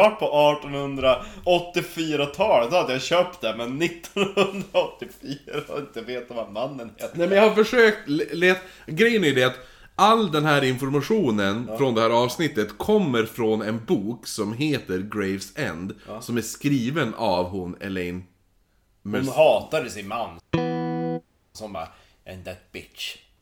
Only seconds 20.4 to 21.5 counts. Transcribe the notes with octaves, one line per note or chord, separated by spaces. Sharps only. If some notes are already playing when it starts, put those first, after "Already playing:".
E3 B3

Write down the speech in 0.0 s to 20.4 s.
varit på 1884-talet, då hade jag köpt det. Men 1984 har jag inte vetat vad mannen heter. Nej men jag har försökt leta... Grejen är det att all den här informationen från det här avsnittet kommer från en bok som heter Graves End. Som är skriven av hon Elaine Hon Merc- hatade sin man